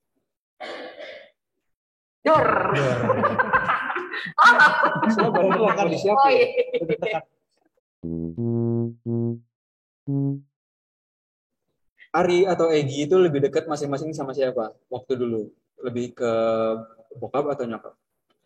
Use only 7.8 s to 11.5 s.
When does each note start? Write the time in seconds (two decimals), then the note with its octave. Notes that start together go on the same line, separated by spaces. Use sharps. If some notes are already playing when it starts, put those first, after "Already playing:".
8.04 E2
8.38 A#2
9.06 A#2
10.08 C#3